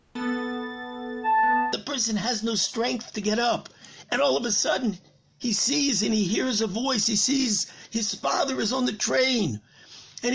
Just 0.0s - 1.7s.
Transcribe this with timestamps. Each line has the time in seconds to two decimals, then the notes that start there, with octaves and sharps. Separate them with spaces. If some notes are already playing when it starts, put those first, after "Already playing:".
0.15 B3 A4 A6
1.23 A5
1.43 B3